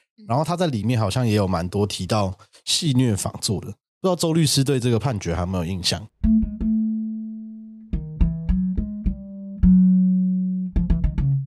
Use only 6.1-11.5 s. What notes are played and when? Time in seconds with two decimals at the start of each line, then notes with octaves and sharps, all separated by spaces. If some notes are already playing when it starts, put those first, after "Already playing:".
6.24 A3
6.42 G#3
6.61 A3
7.93 D#3
8.21 E3
8.49 F#3
8.77 G#3
9.06 G3
9.63 F#3
10.76 F3
10.90 E3
11.04 D#3
11.18 C#3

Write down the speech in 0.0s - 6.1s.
然后它在里面好像也有蛮多提到戏虐仿作的，不知道周律师对这个判决还有没有印象？